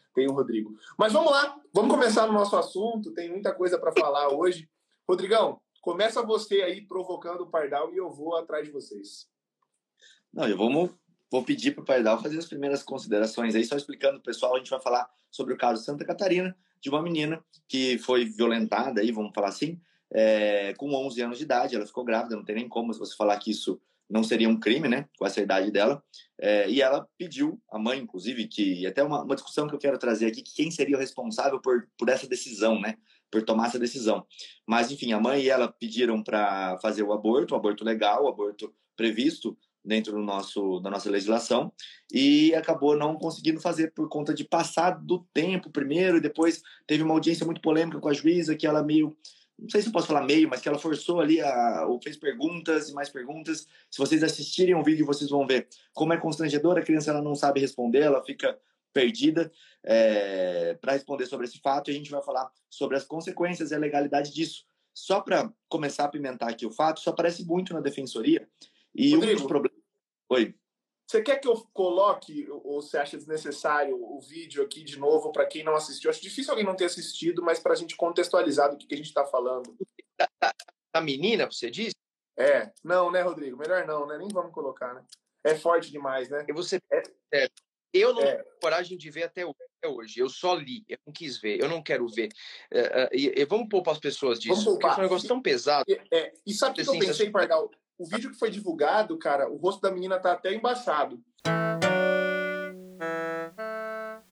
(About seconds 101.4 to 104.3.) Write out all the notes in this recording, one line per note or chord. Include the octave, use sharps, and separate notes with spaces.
E3 A3
F#3 D4 D5 F5
E3
A3